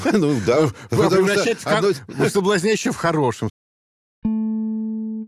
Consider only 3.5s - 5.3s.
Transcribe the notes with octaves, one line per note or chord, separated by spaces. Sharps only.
A3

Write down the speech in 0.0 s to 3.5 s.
ну да. Вы превращаете одно... в соблазняющее в хорошем